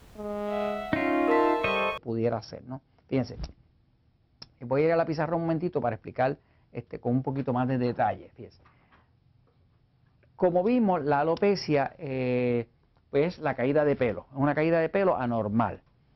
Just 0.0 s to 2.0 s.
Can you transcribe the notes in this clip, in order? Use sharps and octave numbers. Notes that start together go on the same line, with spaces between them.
G#3
E5 F#5
C#4 D#4 F4
A#4 E5 A5 C6 B6
G3 A4 C5 D#5 C#6